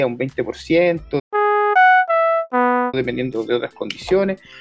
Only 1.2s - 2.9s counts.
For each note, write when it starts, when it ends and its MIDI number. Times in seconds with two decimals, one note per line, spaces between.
1.33 1.75 68
1.75 2.01 78
2.09 2.40 76
2.53 2.91 59